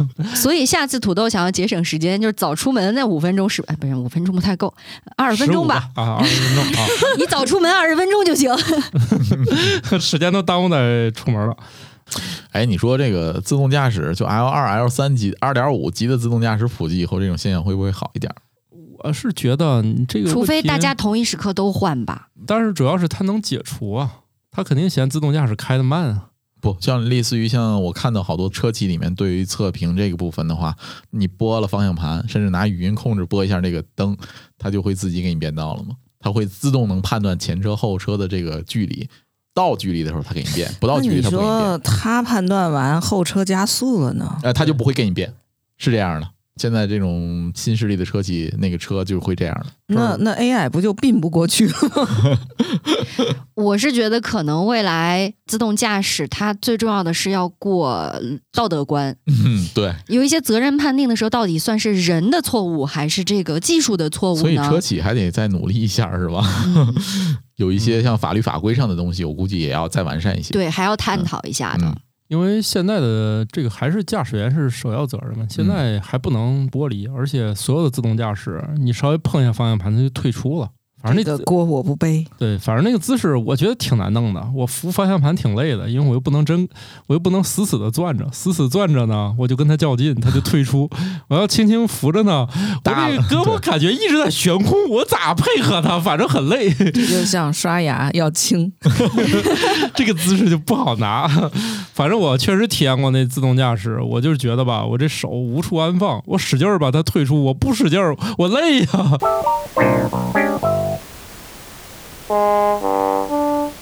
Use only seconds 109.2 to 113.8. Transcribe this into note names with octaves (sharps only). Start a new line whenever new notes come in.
G4 A4 E5
D5 A#5
C2 A#2 D4 D#4 C5
B1
G#3 C#4 D4 G4
G1 E5
G#3
G2
D4